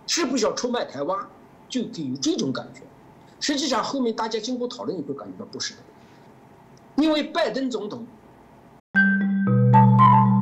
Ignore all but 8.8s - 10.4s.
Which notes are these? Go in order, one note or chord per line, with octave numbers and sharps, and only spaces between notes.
G3 G6
G3
B2
G3 A5
G3 C6
B5
A5
G3